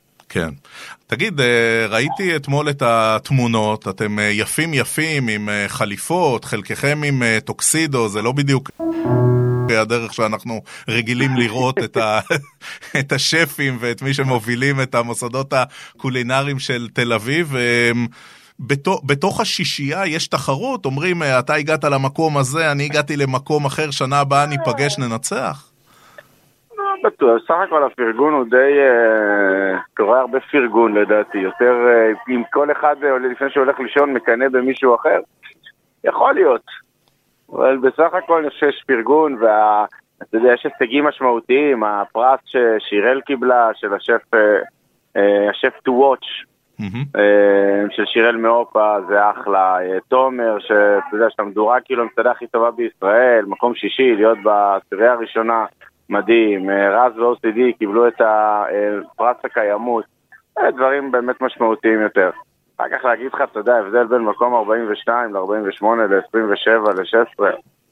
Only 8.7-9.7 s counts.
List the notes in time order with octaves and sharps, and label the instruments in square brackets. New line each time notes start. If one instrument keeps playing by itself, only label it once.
[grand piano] E4
B2